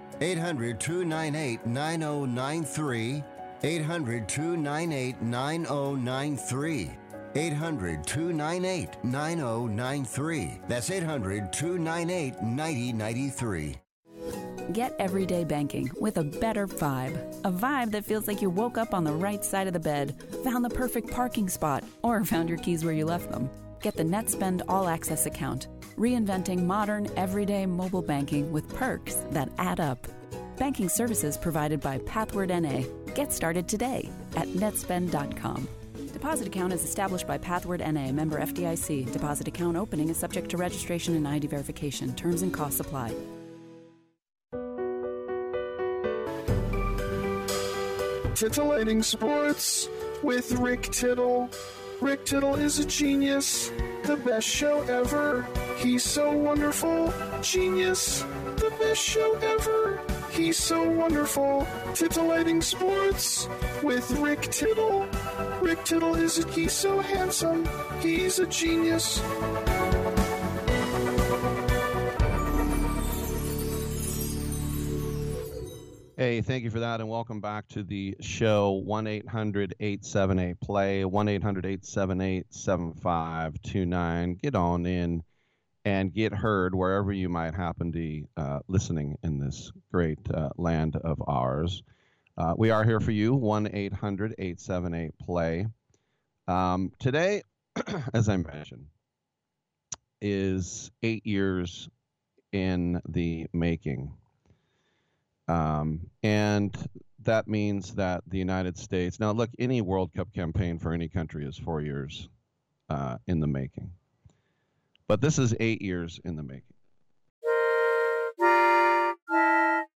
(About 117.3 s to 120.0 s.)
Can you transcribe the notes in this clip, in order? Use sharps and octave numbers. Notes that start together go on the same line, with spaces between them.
A#4 C5 D#5
F4 G4 D5 A#5
E4 D#5 A5 F6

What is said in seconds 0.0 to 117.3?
800 298 9093. 800 298 9093. 800 298 9093. That's 800 298 9093. Get everyday banking with a better vibe. A vibe that feels like you woke up on the right side of the bed, found the perfect parking spot, or found your keys where you left them. Get the NetSpend All Access account, reinventing modern, everyday mobile banking with perks that add up. Banking services provided by Pathward NA. Get started today at netspend.com. Deposit account is established by Pathward NA, member FDIC. Deposit account opening is subject to registration and ID verification. Terms and costs apply. Titillating Sports with Rick Tittle. Rick Tittle is a genius, the best show ever. He's so wonderful, genius, the best show ever. He's so wonderful. Titillating Sports with Rick Tittle. Rick Tittle is a, he's so handsome. He's a genius. Hey, thank you for that, and welcome back to the show. 1 800 878 play, 1 800 878 7529. Get on in and get heard wherever you might happen to be uh, listening in this great uh, land of ours. Uh, we are here for you, 1 800 878 play. Um, today, as I mentioned, is eight years in the making. Um, and that means that the United States, now look, any World Cup campaign for any country is four years uh, in the making. But this is eight years in the making.